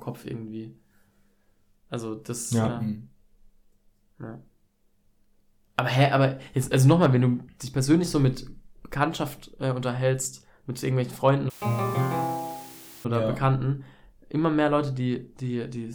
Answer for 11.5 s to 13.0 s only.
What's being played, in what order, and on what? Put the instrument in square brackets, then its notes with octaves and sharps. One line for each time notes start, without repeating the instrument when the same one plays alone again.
[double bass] A#2 [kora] G#3
[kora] G3
[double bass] C3 [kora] F3
[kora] E3